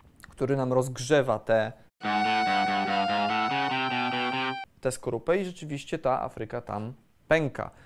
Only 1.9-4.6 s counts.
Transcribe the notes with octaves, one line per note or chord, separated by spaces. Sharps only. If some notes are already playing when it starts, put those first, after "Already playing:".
G#2 F#5
A2
G2
G2
G2 F5
G#2
A2 F#5
C#3
C3 G5
B2
B2
C3